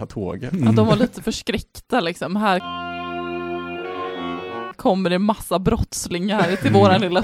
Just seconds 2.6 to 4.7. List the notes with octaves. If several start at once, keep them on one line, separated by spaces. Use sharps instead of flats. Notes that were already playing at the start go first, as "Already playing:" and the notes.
Already playing: F2 F4
F#2
F#4
F#2 F4
F#4
F2
F#2
A#2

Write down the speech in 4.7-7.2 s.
kommer det massa brottslingar till våran lilla